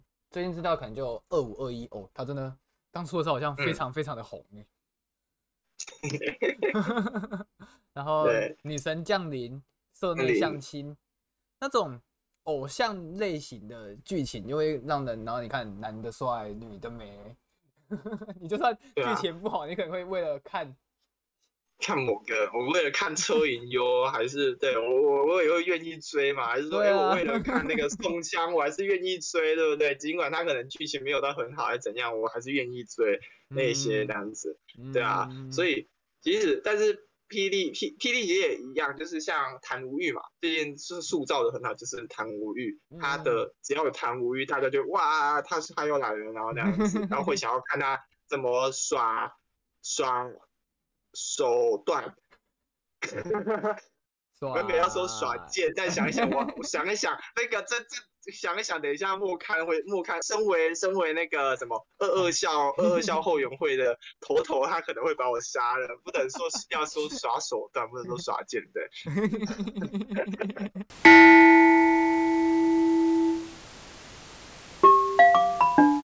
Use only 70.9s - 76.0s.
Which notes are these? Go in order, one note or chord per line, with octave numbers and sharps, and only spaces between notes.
E4 A5 B6 C#7
G4
F5
D6
B5
D4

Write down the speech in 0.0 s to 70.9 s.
最近知道可能就二五二一哦，他真的刚出的时候好像非常非常的红哎。然后女神降临、社内相亲那种偶像类型的剧情，就会让人，然后你看男的帅，女的美，你就算剧情不好，你可能会为了看，看某个，我为了看车银优， 还是对我我我也会愿意追嘛？还是说，哎、我为了看那个宋江， 我还是愿意追，对不对？尽管他可能剧情没有到很好，还是怎样，我还是愿意追那些这样子。嗯对啊，所以以其实但是霹雳霹霹雳姐也一样，就是像谭无欲嘛，最近是塑造的很好，就是谭无欲，嗯他的只要有谭无欲，大家就哇，他是他又来了，然后那样子， 然后会想要看他怎么耍耍手段。我 原本要说耍贱，再想一想，我我想一想，那个这这想一想，等一下莫刊会莫刊，身为身为那个什么二二校二二校后援会的头头，他可能会把我杀了，不能说是要说耍手段，不能说耍贱对。